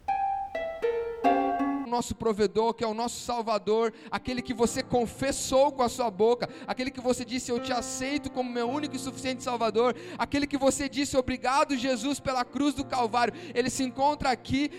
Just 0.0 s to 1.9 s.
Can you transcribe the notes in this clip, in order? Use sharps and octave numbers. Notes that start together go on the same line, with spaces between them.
G5 G#5
E5
A4 A#4
C#4 G4 C5 F5
C#4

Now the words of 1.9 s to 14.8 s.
nosso provedor, que é o nosso Salvador, aquele que você confessou com a sua boca, aquele que você disse, eu te aceito como meu único e suficiente Salvador, aquele que você disse obrigado, Jesus, pela cruz do Calvário. Ele se encontra aqui